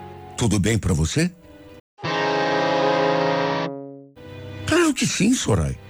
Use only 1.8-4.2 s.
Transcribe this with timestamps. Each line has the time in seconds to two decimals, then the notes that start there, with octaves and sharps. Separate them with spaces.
2.05 C#3 E3 D#4 G#4 C5